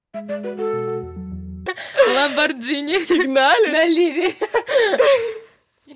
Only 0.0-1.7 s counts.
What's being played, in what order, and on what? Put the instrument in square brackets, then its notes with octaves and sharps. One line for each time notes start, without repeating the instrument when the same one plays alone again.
[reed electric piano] G#3 [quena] E5
[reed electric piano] G#3 [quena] D5
[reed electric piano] F#4 [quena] B4
[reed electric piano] F#4 [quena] A4
[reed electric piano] B2
F#4
E2
F#3
E2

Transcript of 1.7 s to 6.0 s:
Ламборджини. Сигналит. На ливе.